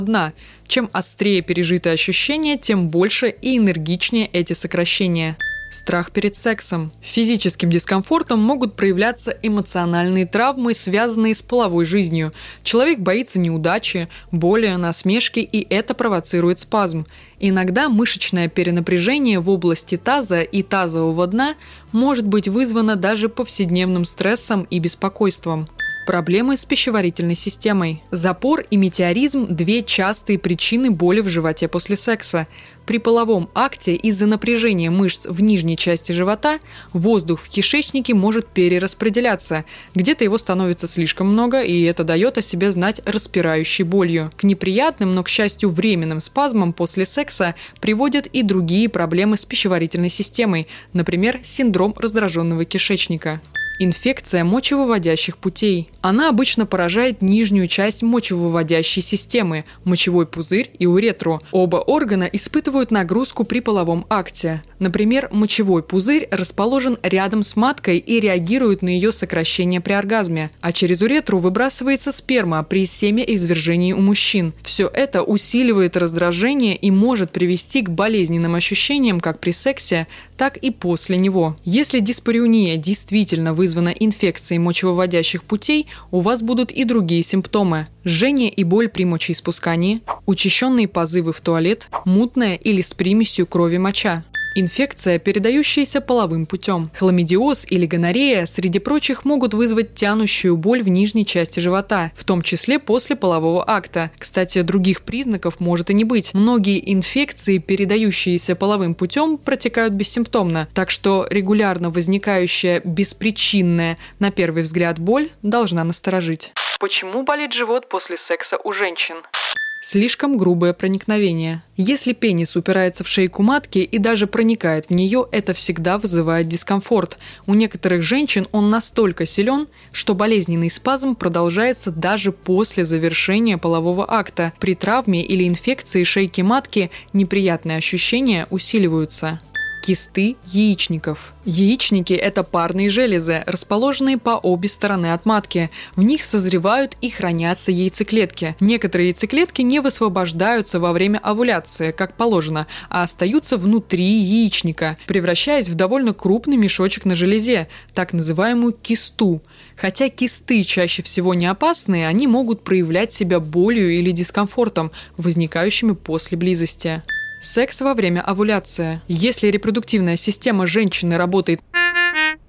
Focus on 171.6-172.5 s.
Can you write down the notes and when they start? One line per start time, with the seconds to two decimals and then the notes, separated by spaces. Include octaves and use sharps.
171.74 F4
171.94 F4
172.15 D#4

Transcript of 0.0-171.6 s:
дна. Чем острее пережитое ощущение, тем больше и энергичнее эти сокращения. Страх перед сексом. Физическим дискомфортом могут проявляться эмоциональные травмы, связанные с половой жизнью. Человек боится неудачи, боли, насмешки, и это провоцирует спазм. Иногда мышечное перенапряжение в области таза и тазового дна может быть вызвано даже повседневным стрессом и беспокойством. Проблемы с пищеварительной системой. Запор и метеоризм– две частые причины боли в животе после секса. При половом акте из-за напряжения мышц в нижней части живота воздух в кишечнике может перераспределяться. Где-то его становится слишком много, и это дает о себе знать распирающей болью. К неприятным, но, к счастью, временным спазмам после секса приводят и другие проблемы с пищеварительной системой, например, синдром раздраженного кишечника. Инфекция мочевыводящих путей. Она обычно поражает нижнюю часть мочевыводящей системы– мочевой пузырь и уретру. Оба органа испытывают нагрузку при половом акте. Например, мочевой пузырь расположен рядом с маткой и реагирует на ее сокращение при оргазме, а через уретру выбрасывается сперма при семяизвержении у мужчин. Все это усиливает раздражение и может привести к болезненным ощущениям как при сексе, так и после него. Если диспариуния действительно вызывает вызвана инфекцией мочевыводящих путей, у вас будут и другие симптомы. Жжение и боль при мочеиспускании, учащенные позывы в туалет, мутная или с примесью крови моча. Инфекция, передающаяся половым путем. Хламидиоз или гонорея, среди прочих, могут вызвать тянущую боль в нижней части живота, в том числе после полового акта. Кстати, других признаков может и не быть. Многие инфекции, передающиеся половым путем, протекают бессимптомно, так что регулярно возникающая беспричинная, на первый взгляд, боль должна насторожить. Почему болит живот после секса у женщин? Слишком грубое проникновение. Если пенис упирается в шейку матки и даже проникает в нее, это всегда вызывает дискомфорт. У некоторых женщин он настолько силен, что болезненный спазм продолжается даже после завершения полового акта. При травме или инфекции шейки матки неприятные ощущения усиливаются кисты яичников. Яичники– это парные железы, расположенные по обе стороны от матки. В них созревают и хранятся яйцеклетки. Некоторые яйцеклетки не высвобождаются во время овуляции, как положено, а остаются внутри яичника, превращаясь в довольно крупный мешочек на железе, так называемую кисту. Хотя кисты чаще всего не опасные, они могут проявлять себя болью или дискомфортом, возникающими после близости. Секс во время овуляции. Если репродуктивная система женщины работает